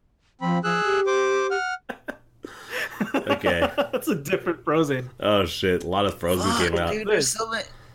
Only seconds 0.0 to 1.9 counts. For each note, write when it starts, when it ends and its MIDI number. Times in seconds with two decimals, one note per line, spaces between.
0.41 0.62 53
0.41 0.58 60
0.41 0.58 83
0.64 0.81 53
0.64 1.00 68
0.64 1.00 88
0.64 1.00 90
0.84 1.56 67
1.06 1.47 72
1.06 1.47 86
1.51 1.74 78
1.51 1.74 89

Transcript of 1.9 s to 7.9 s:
okay. that's a different Frozen. Oh shit! A lot of Frozen Fuck, came out. dude, there's so many.